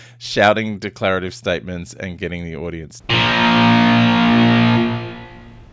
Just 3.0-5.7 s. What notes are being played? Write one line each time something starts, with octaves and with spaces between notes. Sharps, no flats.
A#2 F3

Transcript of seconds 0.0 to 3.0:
shouting declarative statements and getting the audience